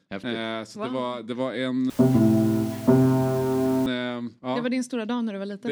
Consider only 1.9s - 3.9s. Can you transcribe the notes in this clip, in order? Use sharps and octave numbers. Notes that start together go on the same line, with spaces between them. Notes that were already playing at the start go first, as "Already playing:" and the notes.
C3
A2
C3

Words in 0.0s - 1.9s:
Häftigt. Eh, så det, Wow. var, det var en...